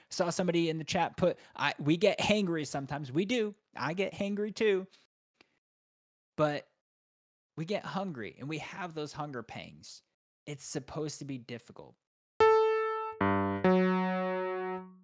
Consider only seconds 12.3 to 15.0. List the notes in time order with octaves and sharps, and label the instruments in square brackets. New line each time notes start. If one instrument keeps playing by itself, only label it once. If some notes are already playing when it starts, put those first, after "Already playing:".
[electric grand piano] A4
G2
F#3